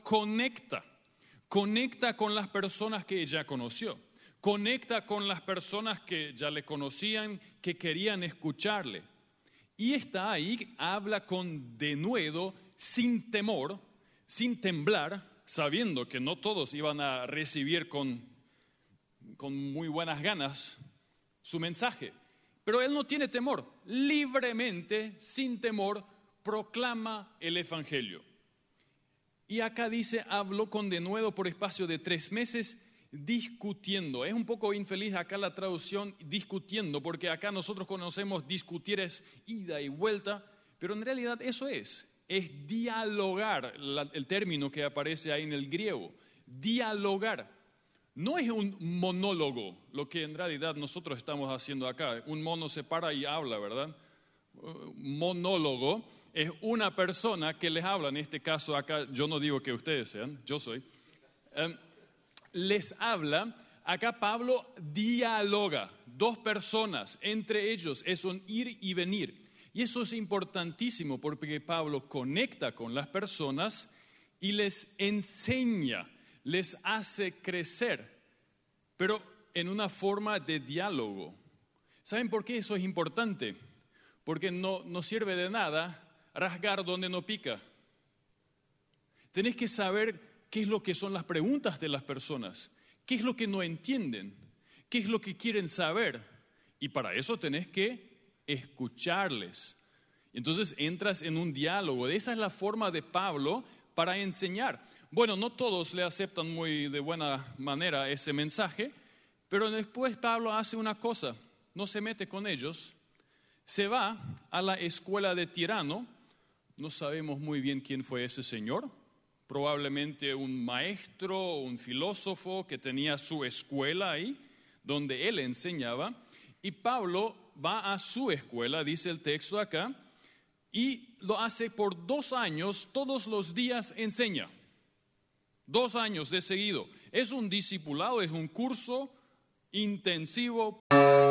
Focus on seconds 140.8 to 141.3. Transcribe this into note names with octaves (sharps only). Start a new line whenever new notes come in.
C#3